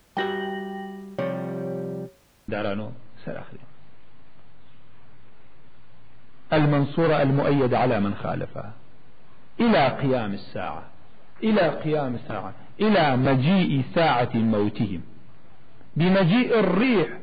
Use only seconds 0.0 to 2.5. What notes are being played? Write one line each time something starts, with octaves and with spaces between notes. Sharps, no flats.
G3 F#4 E5 G5 A#6 F#7
C3 F3 G3 C#5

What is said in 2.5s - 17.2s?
دارانو سر المنصورة المؤيد على من خالفها. إلى قيام الساعة إلى قيام الساعة إلى مجيء ساعة موتهم. بمجيء الريح